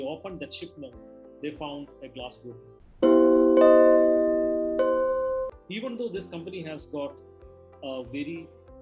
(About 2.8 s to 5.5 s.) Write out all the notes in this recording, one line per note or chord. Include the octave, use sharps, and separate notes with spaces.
B3 E4 G4 C5
C5
D#5
C5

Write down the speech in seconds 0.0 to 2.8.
opened that shipment they found a glass broken